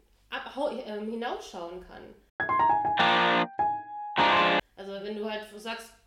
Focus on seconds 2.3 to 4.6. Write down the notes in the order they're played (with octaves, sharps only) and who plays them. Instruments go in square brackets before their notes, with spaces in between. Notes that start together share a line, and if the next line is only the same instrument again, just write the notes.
[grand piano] G#6
C6
A#5
G#5
G#5
[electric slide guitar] F3 A#3 D4 [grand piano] G5
[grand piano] G#5
[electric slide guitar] F3 G#3 D4 [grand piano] A#5
[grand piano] C6